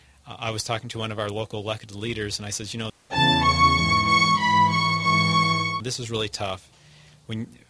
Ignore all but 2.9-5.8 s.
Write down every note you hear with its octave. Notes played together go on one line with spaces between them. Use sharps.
E2 C#3 E3 A5
C#6
G#2 E3
C#6
G#2 E3 B5
C#6
G#2 E3 C#6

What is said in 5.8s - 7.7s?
this is really tough when